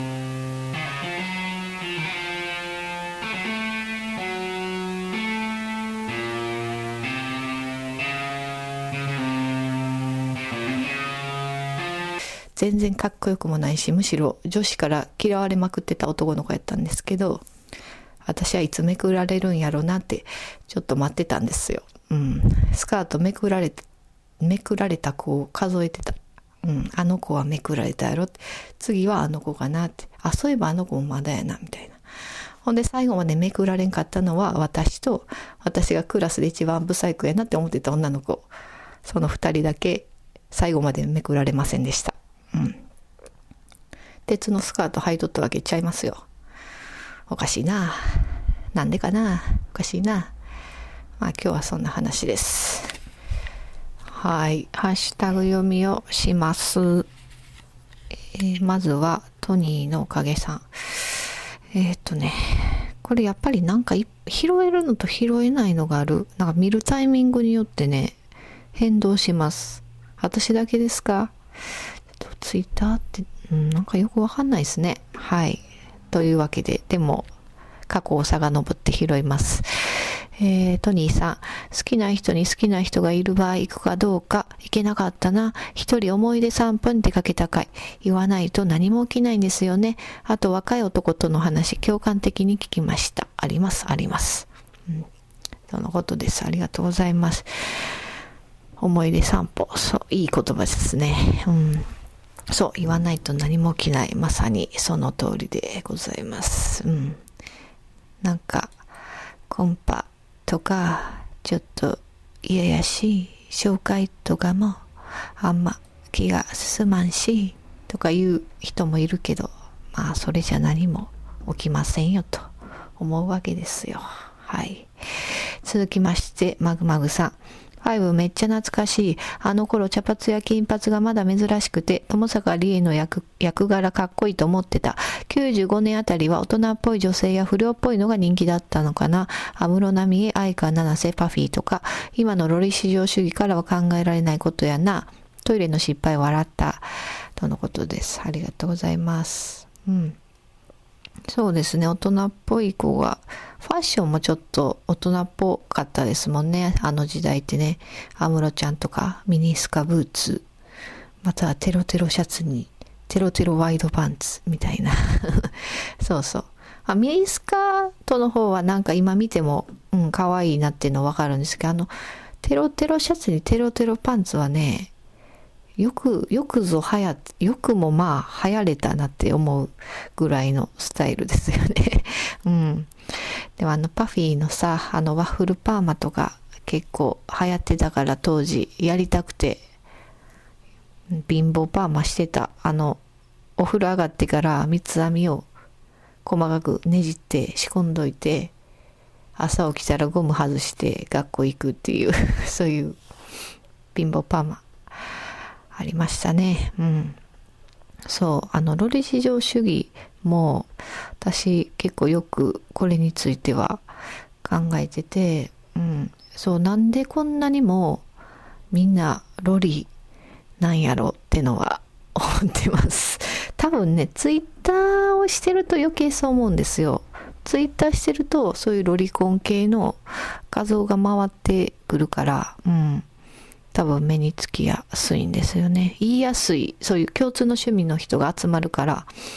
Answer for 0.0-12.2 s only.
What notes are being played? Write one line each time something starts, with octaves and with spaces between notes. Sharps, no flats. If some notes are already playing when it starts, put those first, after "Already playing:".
Already playing: C3
D#3
C#3
F3
F#3
F3
D#3
F#3
F3
A3
F#3
A3
F#3
A3
A#2
C3
C#3
C#3
C#3
C3
C3
A#2
C3
C3
C#3
F3